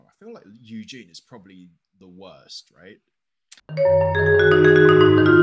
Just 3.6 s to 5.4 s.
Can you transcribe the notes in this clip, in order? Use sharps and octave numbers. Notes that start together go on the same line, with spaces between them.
D#3
C#5
F#2
F#2
G#4
D#3
G#4
D#3
F#4
D#3 D#4
D#3 G#4
F#4
G#2 D#4
G#2 D#4
D#3
F4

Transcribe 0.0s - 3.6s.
I feel like Eugene is probably the worst, right?